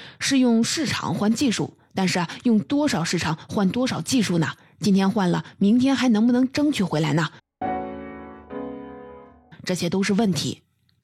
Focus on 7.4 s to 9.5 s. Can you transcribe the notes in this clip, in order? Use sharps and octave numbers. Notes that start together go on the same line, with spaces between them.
E3 A3 C#4 F#4 F#5
C#3 G#3 B3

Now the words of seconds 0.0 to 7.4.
是用市场换技术，但是啊，用多少市场换多少技术呢？今天换了，明天还能不能争取回来呢？